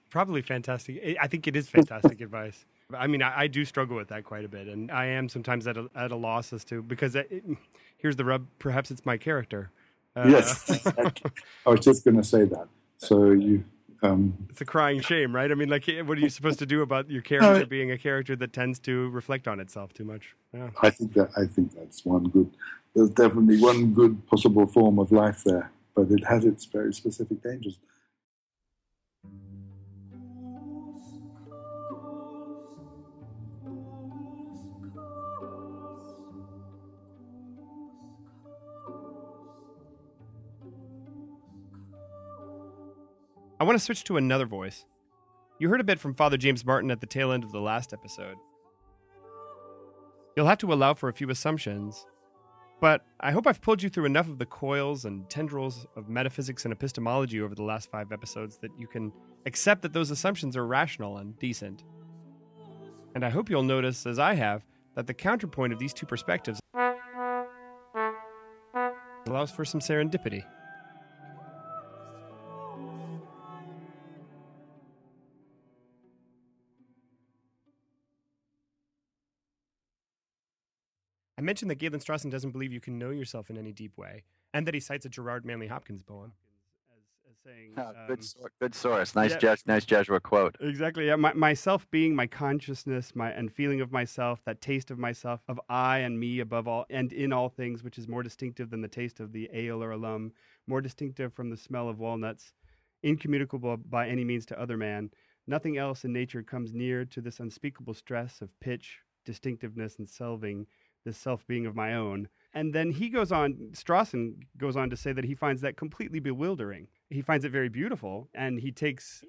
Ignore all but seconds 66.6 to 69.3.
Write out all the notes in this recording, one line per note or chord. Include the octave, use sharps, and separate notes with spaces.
B3
B3
A3
B3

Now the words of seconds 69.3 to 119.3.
allows for some serendipity. I mentioned that Galen Strawson doesn't believe you can know yourself in any deep way, and that he cites a Gerard Manley Hopkins poem as, as saying, Oh, good, um, sor- good source. Nice, yeah. Jes- nice Jesuit quote. Exactly. Yeah. My, myself being my consciousness, my and feeling of myself, that taste of myself, of I and me above all, and in all things, which is more distinctive than the taste of the ale or alum, more distinctive from the smell of walnuts, incommunicable by any means to other man. Nothing else in nature comes near to this unspeakable stress of pitch, distinctiveness, and selving, this self being of my own. And then he goes on, Strawson goes on to say that he finds that completely bewildering. He finds it very beautiful and he takes